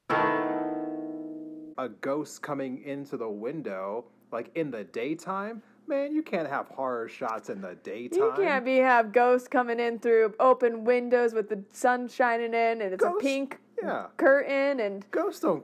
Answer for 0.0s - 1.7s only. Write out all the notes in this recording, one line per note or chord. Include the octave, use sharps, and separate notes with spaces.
D#3 A3 B3 E4